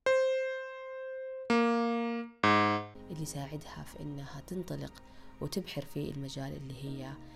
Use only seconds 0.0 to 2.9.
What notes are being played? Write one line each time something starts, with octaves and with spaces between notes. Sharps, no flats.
C5
A#3
G#2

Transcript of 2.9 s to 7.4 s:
اللي يساعدها في إنها تنطلق وتبحر في المجال اللي هي